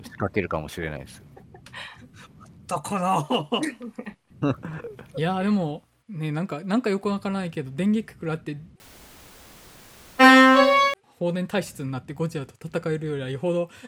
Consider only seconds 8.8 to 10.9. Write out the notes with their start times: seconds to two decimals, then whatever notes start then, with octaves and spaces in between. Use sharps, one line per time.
10.19 C4
10.55 C#5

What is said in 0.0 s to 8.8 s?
仕掛けるかもしれないです。だからいやーでもねなんかなんかよくわからないけど電撃食らって